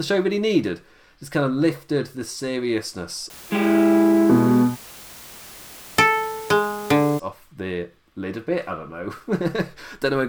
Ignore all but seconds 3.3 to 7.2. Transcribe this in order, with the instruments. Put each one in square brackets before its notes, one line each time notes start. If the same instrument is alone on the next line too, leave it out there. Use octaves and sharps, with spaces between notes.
[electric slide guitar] G#3 G4 [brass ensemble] E4
[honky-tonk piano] B2
[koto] A4
G#3
D3